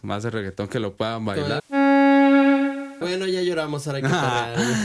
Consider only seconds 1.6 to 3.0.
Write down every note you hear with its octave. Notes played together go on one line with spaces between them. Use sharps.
C#4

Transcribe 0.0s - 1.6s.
más de reggaetón que lo puedan Como bailar.